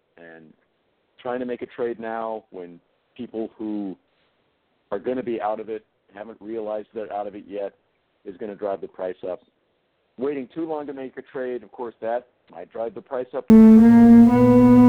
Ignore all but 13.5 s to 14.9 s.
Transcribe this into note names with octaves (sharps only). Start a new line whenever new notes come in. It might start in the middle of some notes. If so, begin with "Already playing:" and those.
Already playing: A3
A2 A#3
A#2 B3